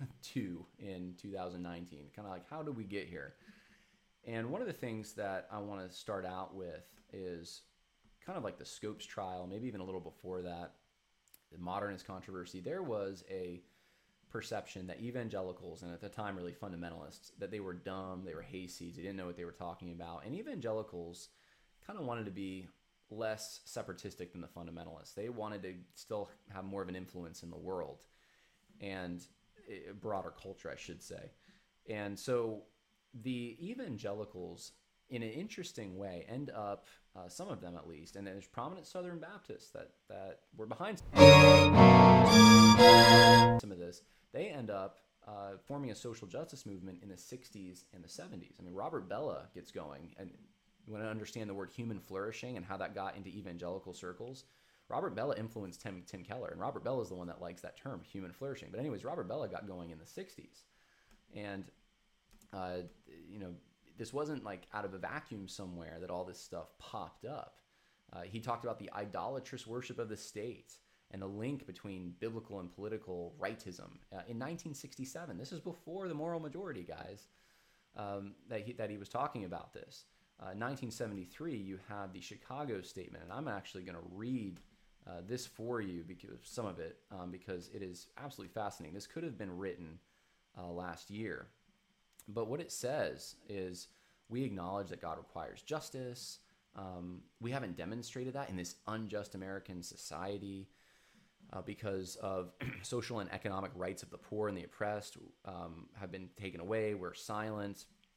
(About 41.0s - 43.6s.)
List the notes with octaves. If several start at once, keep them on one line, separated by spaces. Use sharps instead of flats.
F#2 D3 A#4 C#5 D#6
F#2 B2 A3 A#3
A2 A#4 D6 G#6
A#2 B4 F5 A#5 G#6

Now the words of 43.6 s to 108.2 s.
some of this, they end up uh, forming a social justice movement in the 60s and the 70s. I mean, Robert Bellah gets going, and you want to understand the word human flourishing and how that got into evangelical circles. Robert Bellah influenced Tim, Tim Keller, and Robert Bellah is the one that likes that term, human flourishing. But, anyways, Robert Bellah got going in the 60s. And, uh, you know, this wasn't like out of a vacuum somewhere that all this stuff popped up. Uh, he talked about the idolatrous worship of the state and the link between biblical and political rightism uh, in 1967. This is before the moral majority, guys, um, that, he, that he was talking about this. Uh, 1973, you have the Chicago Statement, and I'm actually going to read uh, this for you because some of it um, because it is absolutely fascinating. This could have been written uh, last year. But what it says is we acknowledge that God requires justice. Um, we haven't demonstrated that in this unjust American society uh, because of social and economic rights of the poor and the oppressed um, have been taken away. We're silent.